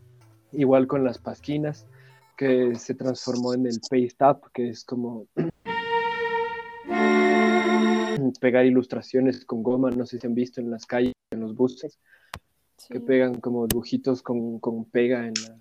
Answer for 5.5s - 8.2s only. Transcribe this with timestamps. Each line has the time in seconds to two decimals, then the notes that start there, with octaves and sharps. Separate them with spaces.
5.67 A#4
6.88 A3 D4 F4 F#4 A#6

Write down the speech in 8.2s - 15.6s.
pegar ilustraciones con goma, no sé si han visto en las calles, en los buses, que pegan como dibujitos con, con pega en,